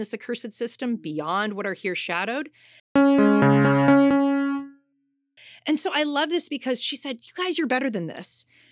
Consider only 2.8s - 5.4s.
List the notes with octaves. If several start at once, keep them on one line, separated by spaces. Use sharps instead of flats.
C#4
G#3
C#3
C#4
C#4
C#4